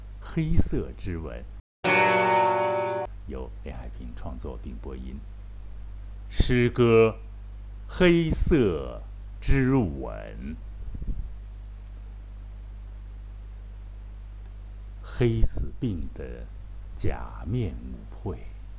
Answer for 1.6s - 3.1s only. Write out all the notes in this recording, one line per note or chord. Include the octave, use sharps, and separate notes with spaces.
G2 A#2 F#3